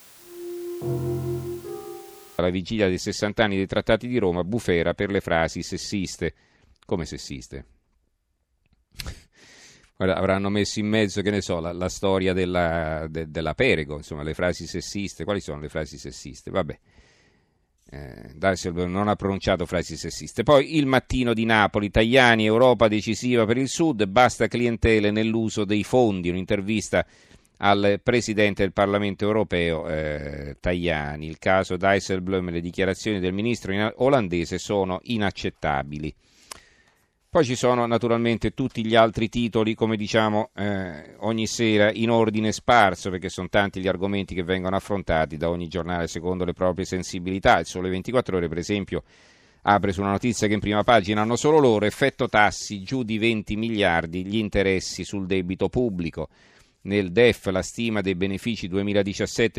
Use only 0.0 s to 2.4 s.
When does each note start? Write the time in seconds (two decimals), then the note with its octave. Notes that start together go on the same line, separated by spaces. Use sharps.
0.22 F4
0.82 F1
1.64 G4 G#4